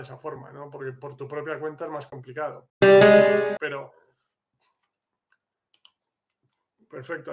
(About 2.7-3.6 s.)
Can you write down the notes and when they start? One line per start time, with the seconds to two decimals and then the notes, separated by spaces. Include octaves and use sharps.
2.82 G3
3.01 G#3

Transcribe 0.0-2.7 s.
esa forma, ¿no? Porque por tu propia cuenta es más complicado.